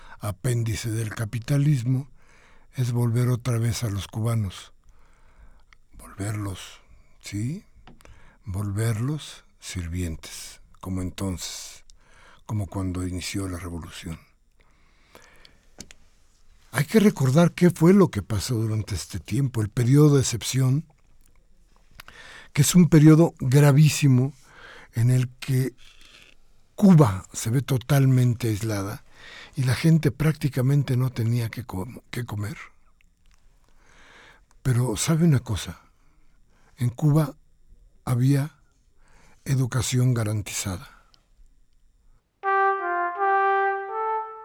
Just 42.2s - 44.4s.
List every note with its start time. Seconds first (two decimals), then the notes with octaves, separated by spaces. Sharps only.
42.45 G4
42.82 F4
43.18 G4
43.91 A4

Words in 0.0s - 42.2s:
apéndice del capitalismo, es volver otra vez a los cubanos volverlos, ¿sí? Volverlos sirvientes, como entonces, como cuando inició la revolución. Hay que recordar qué fue lo que pasó durante este tiempo, el periodo de excepción, que es un periodo gravísimo en el que Cuba se ve totalmente aislada y la gente prácticamente no tenía que, que comer. Pero sabe una cosa, en Cuba había educación garantizada.